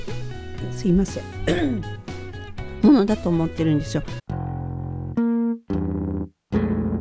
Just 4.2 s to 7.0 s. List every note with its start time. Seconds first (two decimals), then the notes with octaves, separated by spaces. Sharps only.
4.29 F1
5.17 A#3
5.70 E2 G2
6.52 B1 F2 G#3 A3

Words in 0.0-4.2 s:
すいませんものだと思ってるんですよ。